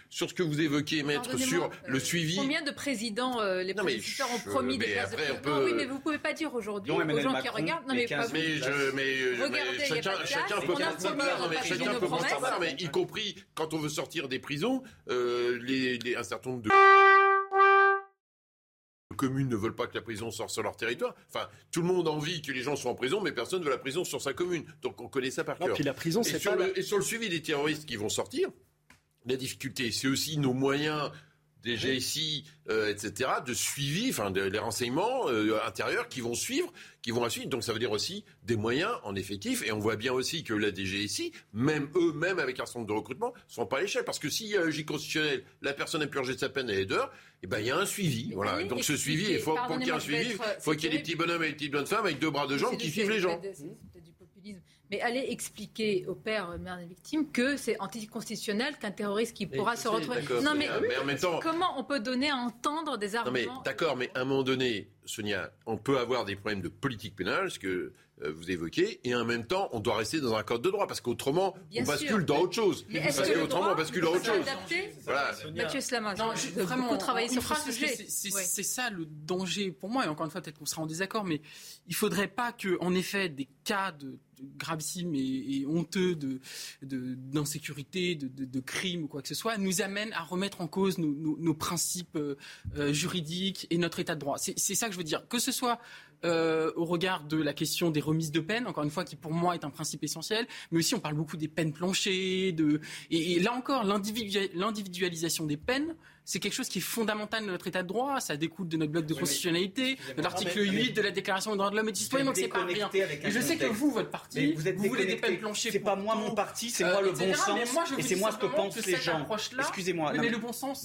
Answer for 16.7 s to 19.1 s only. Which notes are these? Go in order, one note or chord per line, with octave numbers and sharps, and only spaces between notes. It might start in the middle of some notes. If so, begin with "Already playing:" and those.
Already playing: G4
G4